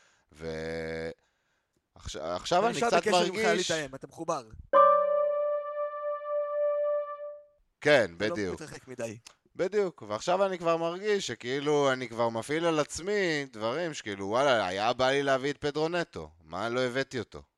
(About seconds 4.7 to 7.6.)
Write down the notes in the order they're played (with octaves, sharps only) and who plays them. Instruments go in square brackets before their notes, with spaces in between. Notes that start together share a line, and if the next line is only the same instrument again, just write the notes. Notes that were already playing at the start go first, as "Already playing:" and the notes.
[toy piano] C#5 C6 D6 [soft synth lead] D5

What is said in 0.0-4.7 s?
ועכשיו אני קצת מרגיש... אתה מחובר.